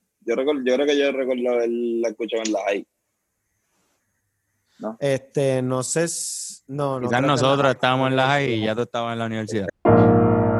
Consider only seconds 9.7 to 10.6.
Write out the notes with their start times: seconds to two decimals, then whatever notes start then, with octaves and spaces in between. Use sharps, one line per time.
9.85 A#1 G#2 F3 A#3 F4